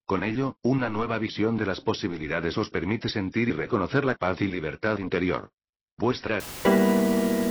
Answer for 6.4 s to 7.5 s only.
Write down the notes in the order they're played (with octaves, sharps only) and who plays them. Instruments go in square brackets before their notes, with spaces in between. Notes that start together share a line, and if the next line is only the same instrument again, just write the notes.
[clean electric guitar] B1 B2 A#3 E4 B4 [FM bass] G3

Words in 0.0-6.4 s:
con ello, una nueva visión de las posibilidades os permite sentir y reconocer la paz y libertad interior. Vuestra